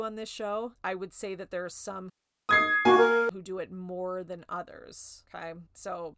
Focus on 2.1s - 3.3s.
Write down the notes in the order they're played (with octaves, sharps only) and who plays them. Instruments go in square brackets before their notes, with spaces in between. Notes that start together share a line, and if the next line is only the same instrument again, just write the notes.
[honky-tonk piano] D#6 G#6 C7
[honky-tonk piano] A#3 G#5 [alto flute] F#4
[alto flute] A#4